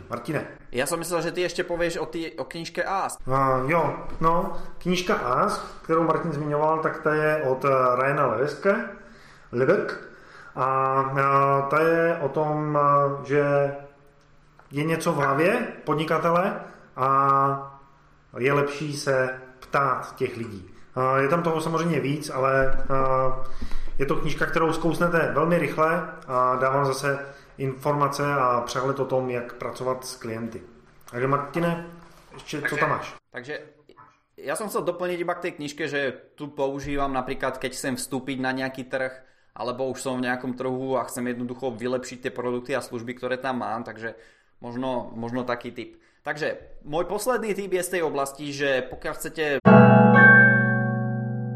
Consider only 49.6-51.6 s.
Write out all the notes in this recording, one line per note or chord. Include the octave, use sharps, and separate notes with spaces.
B2 G3 A3 E5 G#5 F6
C#5 G6 A6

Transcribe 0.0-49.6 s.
Martine. Ja som myslel, že ty ešte povieš o, tý, o knižke Ask. Uh, jo, no, knižka Ask, kterou Martin zmiňoval, tak ta je od uh, Ryana Leveske, Levek. A uh, ta je o tom, uh, že je něco v hlavě podnikatele a je lepší se ptát těch lidí. Je tam toho samozřejmě víc, ale je to knižka, kterou zkousnete velmi rychle a dávám zase informace a přehled o tom, jak pracovat s klienty. Takže Martine, ešte co tam máš? Takže ja som chcel doplniť iba k tej knižke, že tu používam napríklad, keď chcem vstúpiť na nejaký trh, alebo už som v nejakom trhu a chcem jednoducho vylepšiť tie produkty a služby, ktoré tam mám, takže možno, možno taký typ. Takže môj posledný typ je z tej oblasti, že pokiaľ chcete